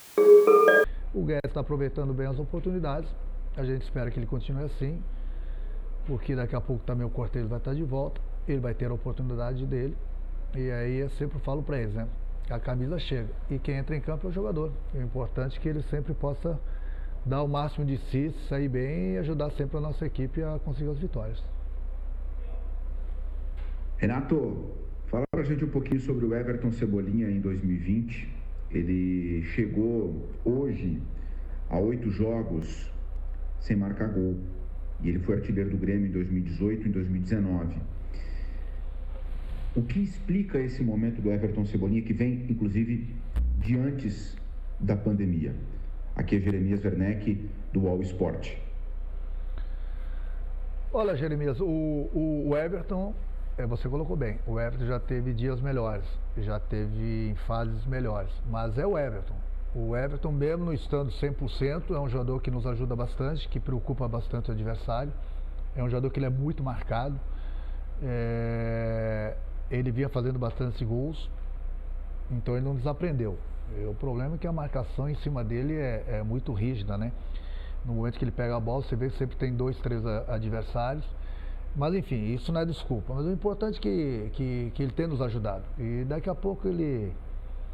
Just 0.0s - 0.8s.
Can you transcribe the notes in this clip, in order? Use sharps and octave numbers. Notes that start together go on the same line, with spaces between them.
G#4
A4
D5